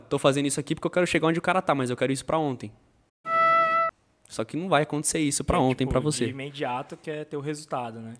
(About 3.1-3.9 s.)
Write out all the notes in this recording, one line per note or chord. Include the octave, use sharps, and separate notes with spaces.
E5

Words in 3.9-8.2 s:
Só que não vai acontecer isso pra É, ontem tipo, pra você. De imediato quer ter o resultado, né?